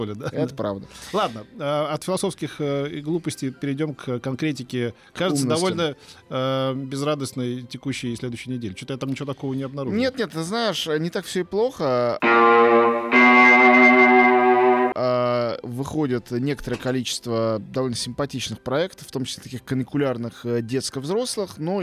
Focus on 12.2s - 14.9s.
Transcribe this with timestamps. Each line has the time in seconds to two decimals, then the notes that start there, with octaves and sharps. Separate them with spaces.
12.24 A#2
13.13 B2 C7